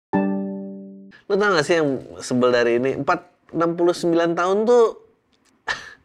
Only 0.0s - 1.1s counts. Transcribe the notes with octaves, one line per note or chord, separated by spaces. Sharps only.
G3 D4 G4 A5